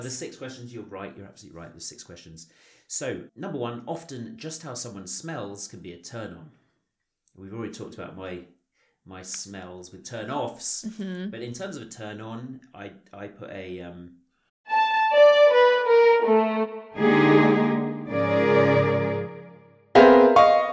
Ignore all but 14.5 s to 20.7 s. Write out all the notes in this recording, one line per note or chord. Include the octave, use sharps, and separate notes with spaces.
A5
D5
B4
A#4
A3
D3 G#3 A#3 D#4 G4 G#4
G#2 C#3 F3 G#4 A#4 D5
B3 C4 G#4 A#4 E5 F5
D#5 F5 C#6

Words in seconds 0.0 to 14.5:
there's six questions. You're right. You're absolutely right. There's six questions. So, number one, often just how someone smells can be a turn on. We've already talked about my my smells with turn offs, Mm-hmm. but in terms of a turn on, I I put a um